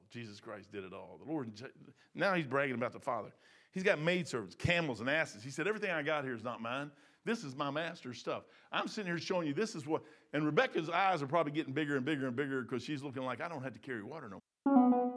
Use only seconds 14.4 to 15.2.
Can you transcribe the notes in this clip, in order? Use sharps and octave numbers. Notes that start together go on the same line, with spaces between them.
C#4
B3
B3